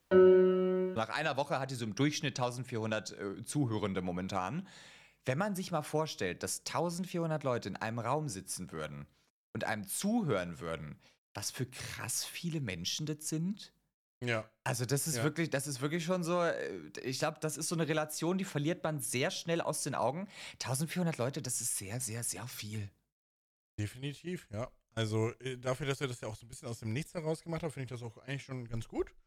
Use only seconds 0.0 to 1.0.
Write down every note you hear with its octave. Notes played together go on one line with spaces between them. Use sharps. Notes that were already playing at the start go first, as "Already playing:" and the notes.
F#3